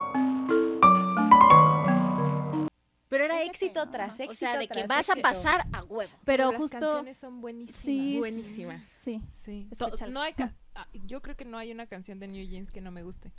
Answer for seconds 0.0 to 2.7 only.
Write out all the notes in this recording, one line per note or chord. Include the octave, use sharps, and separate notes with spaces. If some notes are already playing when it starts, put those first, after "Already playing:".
Already playing: C#6
C4
E4 A4
F#3 D6
A3 D4
B5
C6
D#3 C#6
F#3 B3
D3
D#4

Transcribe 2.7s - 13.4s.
Pero era Ese éxito que tras ¿no? éxito. O sea, de que vas a pasar a huevo. Pero las justo... canciones son buenísimas. Sí, Buenísimas. Sí. Sí. No hay ca- yo creo que no hay una canción de New Jeans que no me guste.